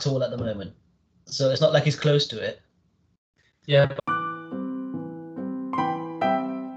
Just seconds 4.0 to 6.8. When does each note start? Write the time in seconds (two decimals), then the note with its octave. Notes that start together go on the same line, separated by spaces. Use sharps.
4.07 E3 D6 F#6
4.51 G3 C4
4.94 E3
5.36 G3 C4
5.73 C6
5.78 E3 G5 B5
6.21 G3 C4 E5 G5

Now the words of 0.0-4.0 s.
all at the moment. So it's not like he's close to it. Yeah, but